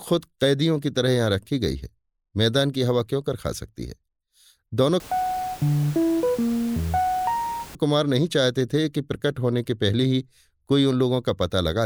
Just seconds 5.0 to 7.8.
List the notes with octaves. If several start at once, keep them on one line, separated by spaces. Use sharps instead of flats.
F#5
D3
E4
B4
A#3
E2
F#5
A#5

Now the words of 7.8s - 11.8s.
कुमार नहीं चाहते थे कि प्रकट होने के पहले ही कोई उन लोगों का पता लगा